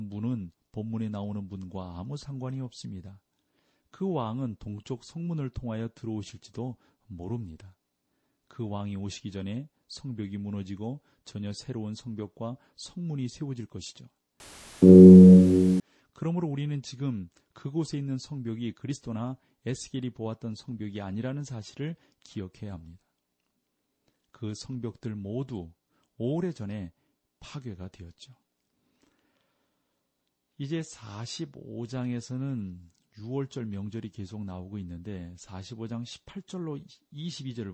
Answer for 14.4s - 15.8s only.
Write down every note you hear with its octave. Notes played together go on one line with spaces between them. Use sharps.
F#2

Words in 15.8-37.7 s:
그러므로 우리는 지금 그곳에 있는 성벽이 그리스도나 에스겔이 보았던 성벽이 아니라는 사실을 기억해야 합니다. 그 성벽들 모두 오래전에 파괴가 되었죠. 이제 45장에서는 6월절 명절이 계속 나오고 있는데 45장 18절로 22절을